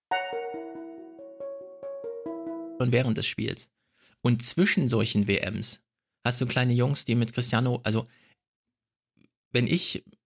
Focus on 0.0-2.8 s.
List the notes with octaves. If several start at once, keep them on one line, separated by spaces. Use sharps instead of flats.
C#5 F#5 A#5
A#4
E4
E4
F#4
C#5
C#5
F#4
C#5
A#4
E4
E4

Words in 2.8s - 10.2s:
und während des Spiels. Und zwischen solchen WMs hast du kleine Jungs, die mit Cristiano, also wenn ich